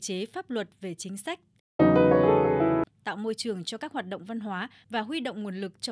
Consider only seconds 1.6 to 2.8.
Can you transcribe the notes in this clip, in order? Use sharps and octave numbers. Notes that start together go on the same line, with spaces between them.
E2 C#3 F#3 D#4
B4
C#5
G#4
A4
G#4
E4